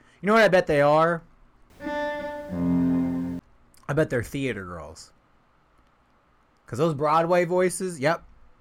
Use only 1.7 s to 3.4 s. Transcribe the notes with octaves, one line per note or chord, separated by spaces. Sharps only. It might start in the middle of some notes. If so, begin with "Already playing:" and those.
D4
F2 C3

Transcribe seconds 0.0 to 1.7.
You know what I bet they are?